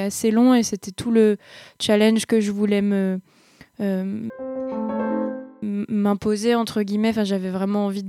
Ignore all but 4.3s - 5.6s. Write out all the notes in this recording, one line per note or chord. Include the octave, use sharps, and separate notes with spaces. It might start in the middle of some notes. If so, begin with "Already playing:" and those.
Already playing: C5
C4
C4
A3
A3 C#5
C5
C4
D#4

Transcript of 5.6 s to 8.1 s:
m'imposer entre guillemets. Enfin, j'avais vraiment envie de